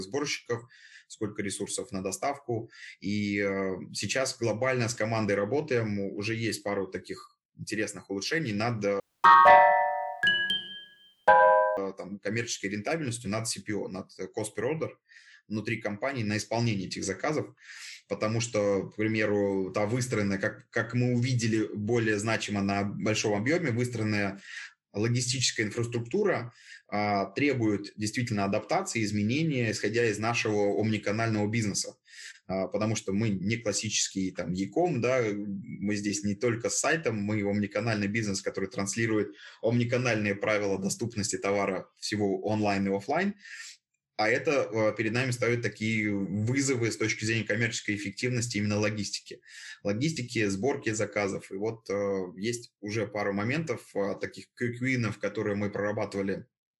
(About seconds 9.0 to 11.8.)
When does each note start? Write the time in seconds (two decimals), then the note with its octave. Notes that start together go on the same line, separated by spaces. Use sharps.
9.24 A#5 C#6 D#6 E6 G6 A#6
9.45 D5 F5 F#5 A#5 A6 B6
10.23 G#6 F#7
10.50 G7
11.28 C5 D#5 G#5 B5 G6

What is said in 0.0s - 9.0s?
сборщиков, сколько ресурсов на доставку. И сейчас глобально с командой работаем, уже есть пару таких интересных улучшений над